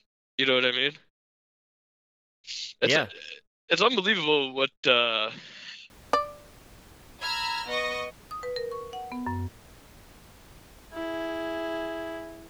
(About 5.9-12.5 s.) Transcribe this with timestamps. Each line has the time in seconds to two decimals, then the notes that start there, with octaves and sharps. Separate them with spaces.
6.13 D5
7.21 A#5 B5 E6 F6 G#6
7.67 B3 D#5 C#6 A#6
8.31 D#6
8.43 B4
8.56 A#4
8.72 C#6
8.93 F#5
9.12 B3
9.26 F#2
10.93 E4 G#4